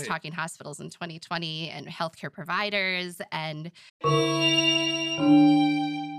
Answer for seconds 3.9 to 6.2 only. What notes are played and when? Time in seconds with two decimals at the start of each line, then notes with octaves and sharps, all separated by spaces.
4.04 D3 E4 A#4 C#6 F7
5.18 D#3 D4 G5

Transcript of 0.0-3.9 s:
was talking hospitals in 2020 and healthcare providers and